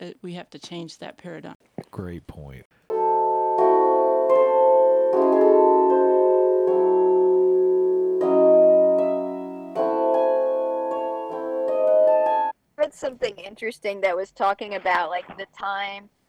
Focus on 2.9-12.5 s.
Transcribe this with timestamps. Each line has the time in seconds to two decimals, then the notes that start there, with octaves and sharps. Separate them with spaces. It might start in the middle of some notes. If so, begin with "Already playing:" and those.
Already playing: F#3 A3 D#4 A4 C5
3.58 A3 C4 E4 F#4
4.30 C5
4.35 A4
5.13 G#3 C#4 E4 F#4
5.22 G#4
5.32 G#4
5.41 A4
5.90 C5
6.67 F#3 C4 E4 C#5
8.21 F#3 C#4 E4 D#5
8.98 E5
9.75 A3 C4 E4 F#5
10.14 G#5
10.91 C#5
11.30 A3 C4 E4
11.68 D#5
11.87 F#5
12.07 A5
12.26 G#5